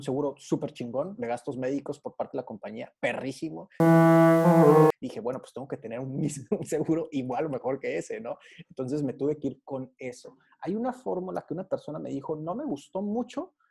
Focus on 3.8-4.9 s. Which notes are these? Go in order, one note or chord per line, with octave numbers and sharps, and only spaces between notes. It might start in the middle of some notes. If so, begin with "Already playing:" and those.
Already playing: E3
F3
E3
D3
D#3